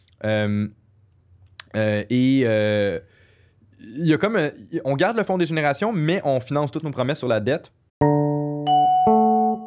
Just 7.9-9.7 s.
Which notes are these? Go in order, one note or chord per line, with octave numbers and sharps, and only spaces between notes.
D3 A#5
F#5
A3